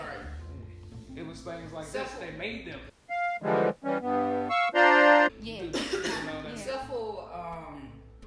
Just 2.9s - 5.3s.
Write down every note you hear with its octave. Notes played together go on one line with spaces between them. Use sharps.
F5
D3 E3 F3 G3 G#3
E3 G3 C#4
G2 B3
F5 C#6 E6
D4 F4 C5 D5 A#5 C6